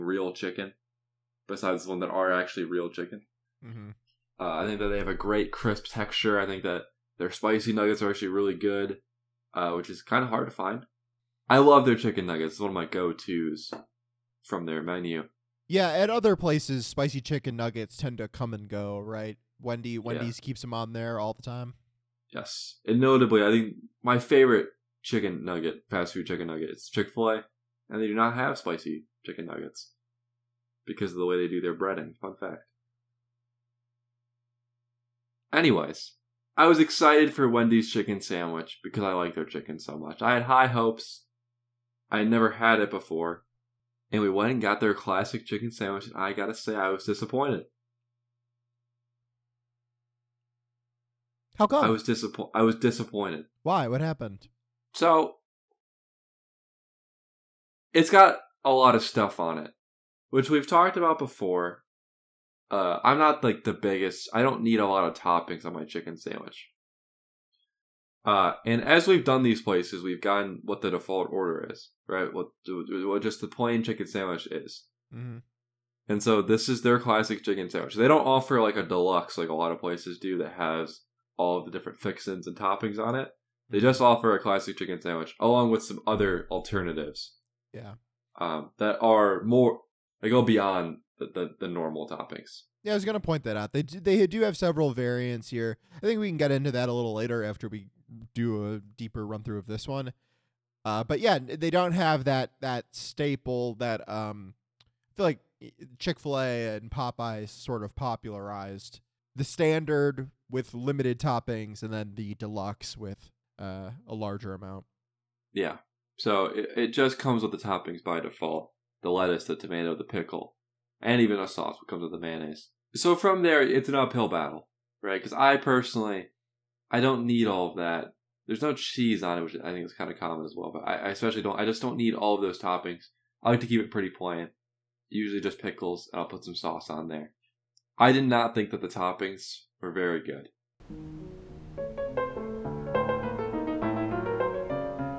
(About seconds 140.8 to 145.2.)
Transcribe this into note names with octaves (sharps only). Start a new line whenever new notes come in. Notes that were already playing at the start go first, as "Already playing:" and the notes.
D#3
F#3
D#2
A3 C#5
C#5
C3
C5
A3
D2
C#5
A2 C5
C5
A#3 B4
A4
A#3 D#4
D#4
A2 E4
E4
F#3 F4
A#4
F#3 C5
C#5
C#3 D5
C#3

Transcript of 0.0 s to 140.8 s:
real chicken, besides the one that are actually real chicken. Mhm. Uh, I think that they have a great crisp texture. I think that their spicy nuggets are actually really good, uh, which is kind of hard to find. I love their chicken nuggets. It's one of my go tos from their menu. Yeah, at other places, spicy chicken nuggets tend to come and go, right? Wendy Wendy's keeps them on there all the time. Yes. And notably, I think my favorite chicken nugget, fast food chicken nugget, is Chick fil A. And they do not have spicy chicken nuggets because of the way they do their breading. Fun fact. Anyways, I was excited for Wendy's chicken sandwich because I like their chicken so much. I had high hopes. I had never had it before. And we went and got their classic chicken sandwich, and I gotta say, I was disappointed. How come? I was disappointed. I was disappointed. Why? What happened? So it's got a lot of stuff on it, which we've talked about before. Uh, I'm not like the biggest. I don't need a lot of toppings on my chicken sandwich. Uh, and as we've done these places, we've gotten what the default order is, right? What, what just the plain chicken sandwich is. Mm-hmm. And so this is their classic chicken sandwich. They don't offer like a deluxe like a lot of places do that has all of the different fixins and toppings on it. They just offer a classic chicken sandwich along with some other alternatives Yeah. um, that are more they go beyond the, the, the normal toppings. Yeah, I was gonna point that out. They do, they do have several variants here. I think we can get into that a little later after we do a deeper run through of this one. Uh, but yeah, they don't have that that staple that um, I feel like Chick Fil A and Popeyes sort of popularized the standard with limited toppings, and then the deluxe with uh, a larger amount. Yeah. So it, it just comes with the toppings by default. The lettuce, the tomato, the pickle, and even a sauce that comes with the mayonnaise. So from there, it's an uphill battle, right? Because I personally, I don't need all of that. There's no cheese on it, which I think is kind of common as well. But I, I especially don't. I just don't need all of those toppings. I like to keep it pretty plain. Usually just pickles, and I'll put some sauce on there. I did not think that the toppings were very good.